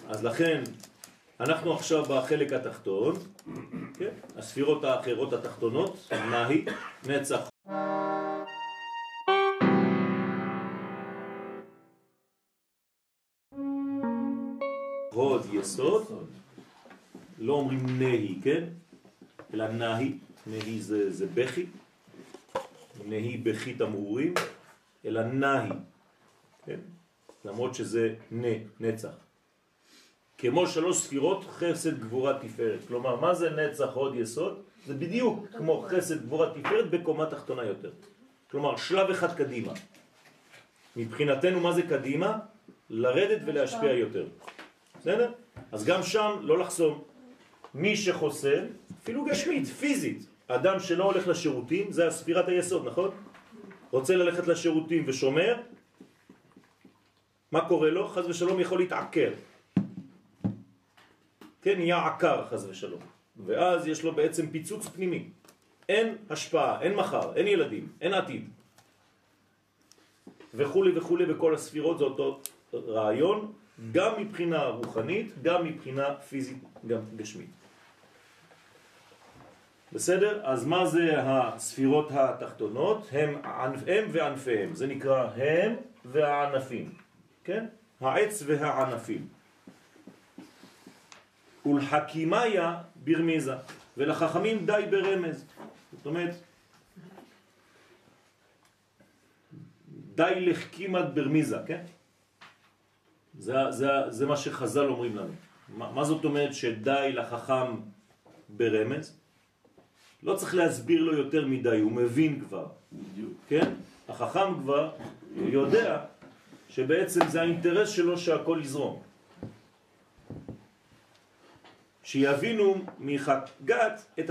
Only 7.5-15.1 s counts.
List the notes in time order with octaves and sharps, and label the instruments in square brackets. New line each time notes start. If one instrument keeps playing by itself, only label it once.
[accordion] D#3 G3
A#5
[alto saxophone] G4 [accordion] C#6
[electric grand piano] A2 C3 E3 F#3 G3
[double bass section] C#4
[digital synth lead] A#3
C#5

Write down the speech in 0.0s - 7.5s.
אז לכן, אנחנו עכשיו בחלק התחתון, כן? הספירות האחרות התחתונות, נהי, נצח,